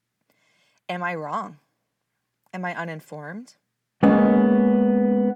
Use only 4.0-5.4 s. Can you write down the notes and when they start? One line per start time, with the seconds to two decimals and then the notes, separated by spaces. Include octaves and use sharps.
4.03 G#3 A#3 B3 C#4